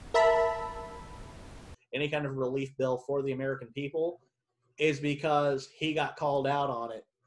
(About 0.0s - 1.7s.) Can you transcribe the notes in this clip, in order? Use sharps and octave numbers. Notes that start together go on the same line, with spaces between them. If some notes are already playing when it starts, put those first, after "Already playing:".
A#4 E5 A5 B5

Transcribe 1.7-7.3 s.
any kind of relief bill for the American people, is because he got called out on it